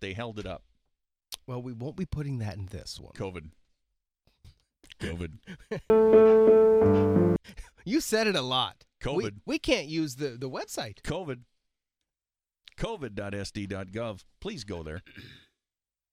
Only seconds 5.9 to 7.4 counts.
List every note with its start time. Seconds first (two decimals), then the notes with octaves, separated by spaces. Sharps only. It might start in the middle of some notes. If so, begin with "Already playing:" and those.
Already playing: A3
6.13 A3
6.47 A3
6.82 G2
7.16 F3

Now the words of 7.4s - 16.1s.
You said it a lot. We, COVID. we can't use the, the website. COVID. COVID.sd.gov. Please go there.